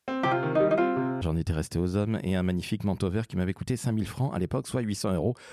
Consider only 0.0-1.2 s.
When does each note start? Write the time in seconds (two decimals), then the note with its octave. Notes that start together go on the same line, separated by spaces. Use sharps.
0.08 C4
0.23 C3 G4
0.31 F4
0.43 D#3
0.55 G3 D#4
0.71 D#4
0.78 C4 F4
0.96 C3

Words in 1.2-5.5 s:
J'en étais resté aux hommes et un magnifique manteau vert qui m'avait coûté 5000 francs à l'époque, soit 800 euros.